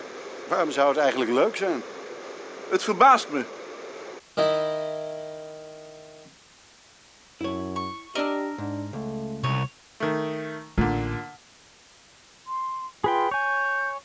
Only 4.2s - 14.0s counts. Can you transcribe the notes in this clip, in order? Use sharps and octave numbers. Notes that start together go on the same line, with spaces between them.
D#3 D#4 E4
F#2 E4 C#5
C#6
D4 G4 A#4 D5 D#5 E6
G#2 D4
C#2 A3
C2 C#5
D#3 A3
A1 A#2 D3
C6
F4 G#4 B4 G5
C#5 G#5 G6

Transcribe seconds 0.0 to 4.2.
Waarom zou het eigenlijk leuk zijn? Het verbaast me.